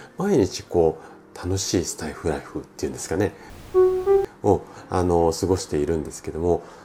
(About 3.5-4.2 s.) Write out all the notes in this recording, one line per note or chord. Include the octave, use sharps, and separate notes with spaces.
F#4
G4